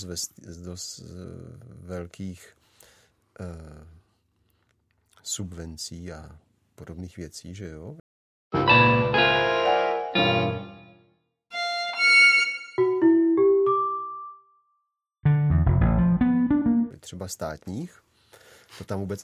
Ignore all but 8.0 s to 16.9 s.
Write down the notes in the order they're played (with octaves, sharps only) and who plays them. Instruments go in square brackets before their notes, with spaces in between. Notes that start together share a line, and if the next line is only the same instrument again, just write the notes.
[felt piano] C#2 G#2 [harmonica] G3 A#3 E6
[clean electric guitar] A#2 A5 B5 [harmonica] B4 D5
[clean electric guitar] F4 G#4 [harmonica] A#4 C5 E5
[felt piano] D5 F#5 G#5
[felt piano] E1 G2 [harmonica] C#4 [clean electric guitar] F4
[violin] F5
F6 C#7
[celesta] F#4
E4
G4
D6
[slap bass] D3
E2
F1
A1
F3
B3
D4
A#3